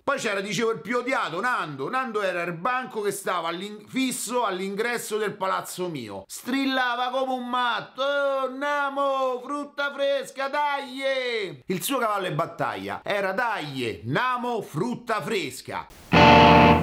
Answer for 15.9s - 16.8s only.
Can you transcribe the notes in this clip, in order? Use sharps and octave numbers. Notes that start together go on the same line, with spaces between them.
E2 A#3 D4